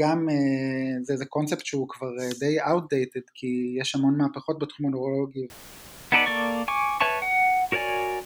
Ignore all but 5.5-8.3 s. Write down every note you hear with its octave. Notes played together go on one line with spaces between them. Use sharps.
B3 D#4 A4 B4 D5
A#3 A4 D5 C#6
G#5 C#6 D6
B4 C#5 E5 A5 C#6
F#5
F#4 A#4 C#5 D5 G#5